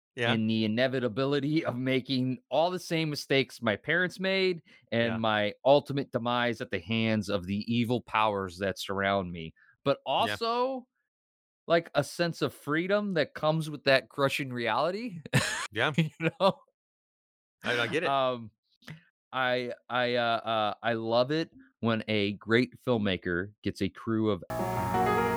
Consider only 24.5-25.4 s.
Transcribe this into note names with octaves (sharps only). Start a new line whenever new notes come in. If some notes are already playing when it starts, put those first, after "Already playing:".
Already playing: A#1
F#3
F#2
A#3 F#4
G#4
A#3
A#4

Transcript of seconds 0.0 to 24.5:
Yeah. and the inevitability of making all the same mistakes my parents made and Yeah. my ultimate demise at the hands of the evil powers that surround me. But also like a sense of freedom that comes with that crushing reality, Yeah. you know? I, I get it. Um I I uh, uh I love it when a great filmmaker gets a crew of